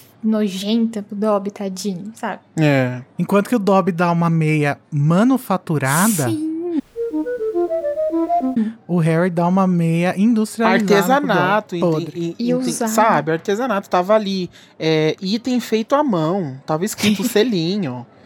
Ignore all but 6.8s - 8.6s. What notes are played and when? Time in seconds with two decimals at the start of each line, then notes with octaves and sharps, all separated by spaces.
6.96 A#4
7.12 D#4
7.25 B4
7.39 A4
7.54 F4
7.69 E5
7.82 D5
7.96 D#5
8.11 E4
8.28 F5
8.42 C4